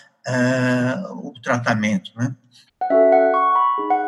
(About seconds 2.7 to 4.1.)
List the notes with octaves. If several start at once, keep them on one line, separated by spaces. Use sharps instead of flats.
F#5
C#4 F#4 A4 E5
F#5
C#6
B5
D#4 G#4
F#5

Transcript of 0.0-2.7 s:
eh, o tratamento, né?